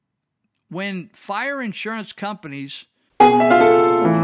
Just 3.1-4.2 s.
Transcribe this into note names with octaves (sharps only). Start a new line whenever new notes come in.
B2 G#4 G#5
E5
F4 F5
A4 A5
A2 E3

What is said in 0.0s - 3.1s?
when fire insurance companies